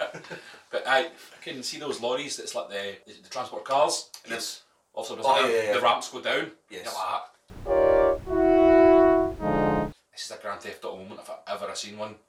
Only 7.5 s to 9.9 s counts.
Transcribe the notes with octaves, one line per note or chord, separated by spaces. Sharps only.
D#4 F4 G4 A#4 C#5 D5
E4 F#4
D3 F3 G#3 D#4